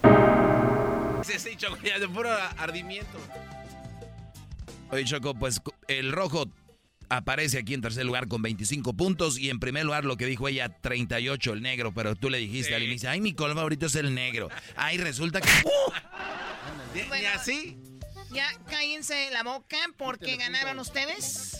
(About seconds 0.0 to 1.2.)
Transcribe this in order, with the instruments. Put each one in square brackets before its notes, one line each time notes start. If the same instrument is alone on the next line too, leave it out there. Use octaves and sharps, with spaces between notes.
[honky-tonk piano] C2 A#2 G#3 D#4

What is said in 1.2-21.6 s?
Sí, sí, sí, Choco, ya de puro ardimiento. Oye, Choco, pues el rojo aparece aquí en tercer lugar con 25 puntos y en primer lugar lo que dijo ella, 38 el negro, pero tú le dijiste al inicio, ay, mi color favorito es el negro. Ay, resulta que... ¿Y, así? Ya cállense la boca porque ganaron ustedes.